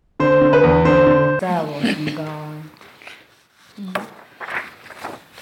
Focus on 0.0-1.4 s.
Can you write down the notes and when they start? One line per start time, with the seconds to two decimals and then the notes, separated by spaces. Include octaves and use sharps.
0.20 D3 C5
0.41 D3
0.53 B4
0.63 E2
0.85 D3 C5
1.07 D3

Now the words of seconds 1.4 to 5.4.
cēlos un gāju. Mm.